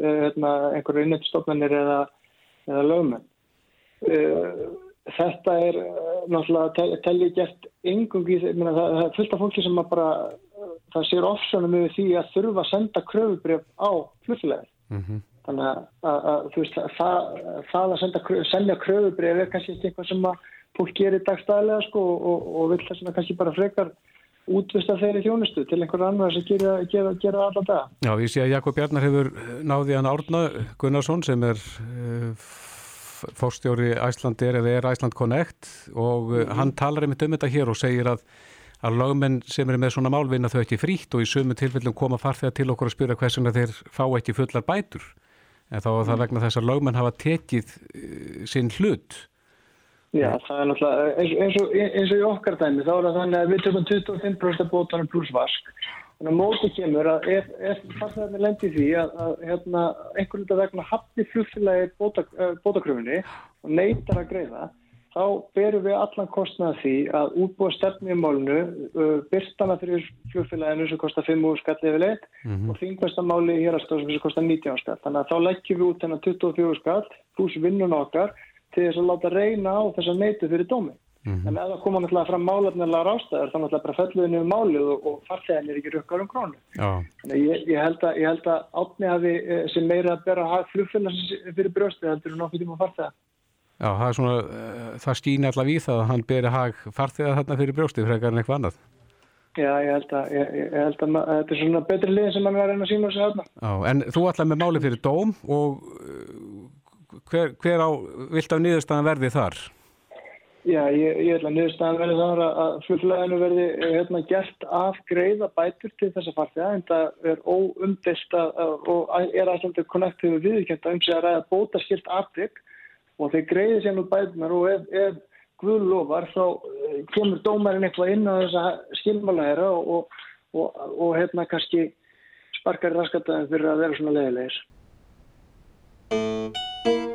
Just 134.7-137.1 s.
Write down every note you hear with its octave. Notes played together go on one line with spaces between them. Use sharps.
A2
F#5
A#3 E4